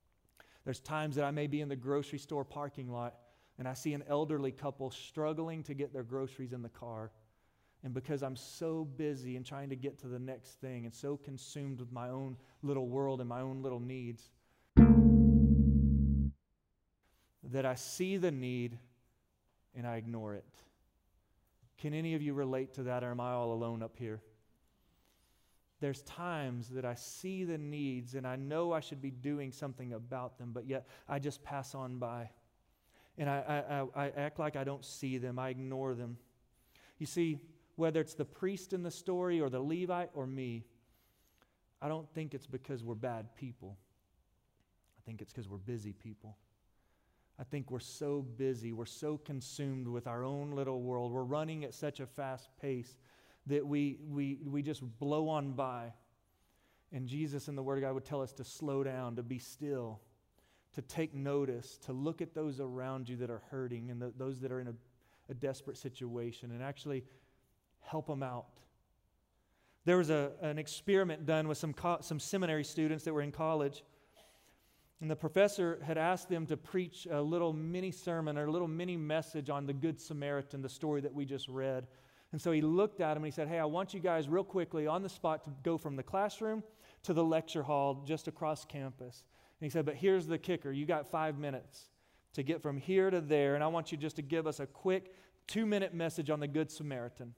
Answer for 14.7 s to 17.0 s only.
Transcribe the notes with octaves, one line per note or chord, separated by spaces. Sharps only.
C#2 A3 A#3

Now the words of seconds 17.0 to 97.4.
that I see the need and I ignore it. Can any of you relate to that, or am I all alone up here? There's times that I see the needs and I know I should be doing something about them, but yet I just pass on by. And I, I, I act like I don't see them, I ignore them. You see, whether it's the priest in the story or the Levite or me, I don't think it's because we're bad people. I think it's because we're busy people. I think we're so busy, we're so consumed with our own little world, we're running at such a fast pace that we, we, we just blow on by. And Jesus in the Word of God would tell us to slow down, to be still, to take notice, to look at those around you that are hurting and the, those that are in a, a desperate situation, and actually help them out. There was a, an experiment done with some, co- some seminary students that were in college. And the professor had asked them to preach a little mini sermon or a little mini message on the Good Samaritan, the story that we just read. And so he looked at them and he said, Hey, I want you guys real quickly on the spot to go from the classroom to the lecture hall just across campus. And he said, But here's the kicker you got five minutes to get from here to there. And I want you just to give us a quick two minute message on the Good Samaritan.